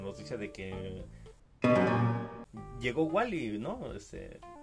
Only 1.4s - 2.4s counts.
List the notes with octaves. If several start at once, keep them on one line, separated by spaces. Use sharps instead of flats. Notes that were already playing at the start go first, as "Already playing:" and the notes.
B2
F#2
A#2